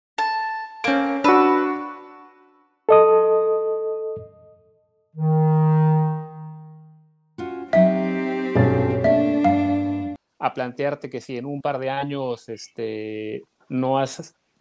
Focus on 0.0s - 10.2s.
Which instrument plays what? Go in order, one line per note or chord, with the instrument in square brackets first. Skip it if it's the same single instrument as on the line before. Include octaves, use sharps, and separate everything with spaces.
[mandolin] A5
[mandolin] A#3 C4 [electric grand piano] C#4 D7
[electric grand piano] D4 F#4 [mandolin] B4 E6
[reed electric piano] A4 D#5 D#6
[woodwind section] D#3
[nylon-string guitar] C#4 F4 F#4
[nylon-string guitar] F#3 D#4 G5 [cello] C4 G4 [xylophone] E5
[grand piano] B1 C#4 A6 [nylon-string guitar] G2
[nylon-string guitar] A3 A#3 [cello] D4 [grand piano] D5 [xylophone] E5
[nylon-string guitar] G2 A#3 [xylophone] F5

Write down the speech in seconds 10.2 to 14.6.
a plantearte que si en un par de años este, no has